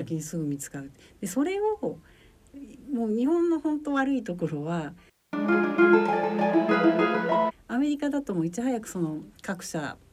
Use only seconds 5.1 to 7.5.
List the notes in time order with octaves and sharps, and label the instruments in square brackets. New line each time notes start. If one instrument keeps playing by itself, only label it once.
[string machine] G#3 [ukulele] D4
[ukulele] F4 G#4
D4
F4 G#4
[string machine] F3 [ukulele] A4
[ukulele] D5 G#5
[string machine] G#3 [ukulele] A4
[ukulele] D5 G#5
[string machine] F3 A3 [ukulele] E4
[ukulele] G#4 B4 F5
E4
G#4 B4 F5
B4
E5 B5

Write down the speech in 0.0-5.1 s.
時にすぐ見つかる。でそれをもう日本の本当悪いところは